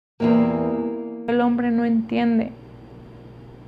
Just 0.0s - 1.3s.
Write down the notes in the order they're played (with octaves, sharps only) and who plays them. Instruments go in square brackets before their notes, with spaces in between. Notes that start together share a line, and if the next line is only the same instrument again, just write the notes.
[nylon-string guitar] E2 C3 E3 G3 A#3